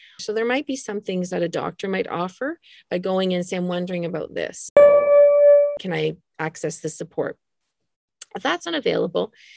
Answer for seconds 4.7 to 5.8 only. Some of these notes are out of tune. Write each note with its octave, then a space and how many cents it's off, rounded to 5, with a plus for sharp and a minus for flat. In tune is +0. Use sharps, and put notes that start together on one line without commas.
D5 -25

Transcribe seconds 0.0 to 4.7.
So there might be some things that a doctor might offer by going in and saying, I'm wondering about this.